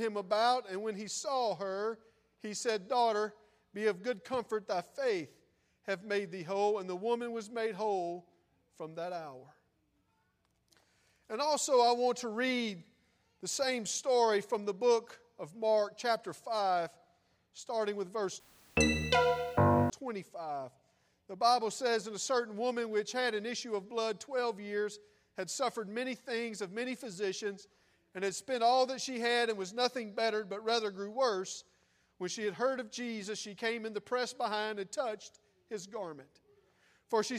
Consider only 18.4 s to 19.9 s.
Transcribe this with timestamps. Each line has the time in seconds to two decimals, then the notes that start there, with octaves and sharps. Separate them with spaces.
18.77 D#2 B6 E7
19.12 B4 F5
19.57 G1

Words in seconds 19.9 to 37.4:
25. The Bible says, And a certain woman which had an issue of blood 12 years had suffered many things of many physicians, and had spent all that she had, and was nothing bettered, but rather grew worse. When she had heard of Jesus, she came in the press behind and touched his garment. For she